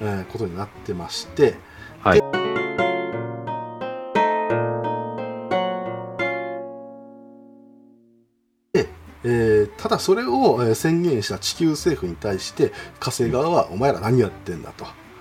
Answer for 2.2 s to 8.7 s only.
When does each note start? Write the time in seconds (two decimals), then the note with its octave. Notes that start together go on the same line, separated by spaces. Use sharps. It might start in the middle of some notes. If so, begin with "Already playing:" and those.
Already playing: C#3 D#4
2.33 F#4 F#5
2.44 A3
2.56 F4 F5
2.78 F#3 F4 F5
3.12 A#2
3.47 D#4
3.81 C4
4.15 A3 D#4 D#5
4.50 A#2
4.84 D#4
5.18 C4
5.51 F#3 F#4 F#5
5.86 A#2
6.19 C#4 F4 F5